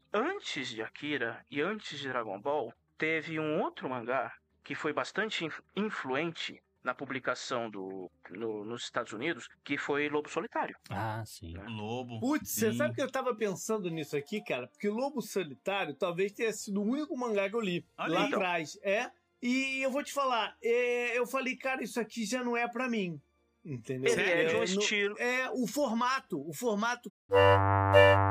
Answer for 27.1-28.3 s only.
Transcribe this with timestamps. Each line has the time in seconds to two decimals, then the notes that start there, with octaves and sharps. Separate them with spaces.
27.32 G2 B4 D5 A#5
27.91 B4 D5 A#5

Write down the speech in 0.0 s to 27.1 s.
antes de Akira e antes de Dragon Ball, teve um outro mangá que foi bastante inf- influente na publicação do no- nos Estados Unidos, que foi Lobo Solitário. Ah, sim. Lobo. Putz, você sabe que eu tava pensando nisso aqui, cara? Porque Lobo Solitário talvez tenha sido o único mangá que eu li Olha lá aí. atrás. É. E eu vou te falar, é, eu falei, cara, isso aqui já não é pra mim. Entendeu? Ele é um no- estilo. É, o formato, o formato,